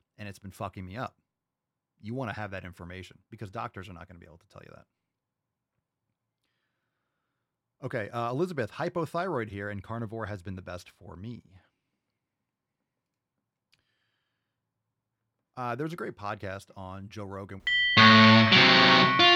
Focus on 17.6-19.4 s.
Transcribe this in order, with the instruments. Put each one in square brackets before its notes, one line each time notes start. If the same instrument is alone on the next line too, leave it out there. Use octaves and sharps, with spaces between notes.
[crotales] B6 G7
[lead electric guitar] A2 [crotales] C#6 F#6 A#6
[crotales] C#7 D7
[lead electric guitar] C3 F#3 [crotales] D7
[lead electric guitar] F4